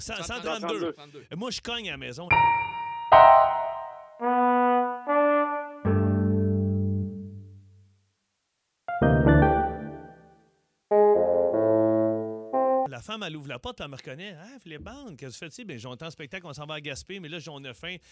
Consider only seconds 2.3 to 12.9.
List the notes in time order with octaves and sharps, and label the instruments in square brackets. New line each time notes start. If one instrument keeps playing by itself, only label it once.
[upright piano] A#5 D7
D#5 E5 F#5 G5 A#5 C6
[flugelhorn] B3
D4
[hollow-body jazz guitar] G2 A3
[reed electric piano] F5
D2 C3 E3 A#3 D#5 G6
D2 E3 D4 F#6 A6
A3 G4 G5
[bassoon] G#3
F2
A2
C4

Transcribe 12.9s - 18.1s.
La femme, elle ouvre la porte, elle me reconnaît. Ah, les bandes, qu'est-ce que tu fais ici? Ben, j'ai en spectacle, on s'en va à Gaspé, mais là, j'en ai faim.